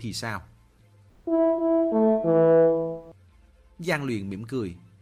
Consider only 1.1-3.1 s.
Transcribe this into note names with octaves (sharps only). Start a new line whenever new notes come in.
E4
E4
A3
E3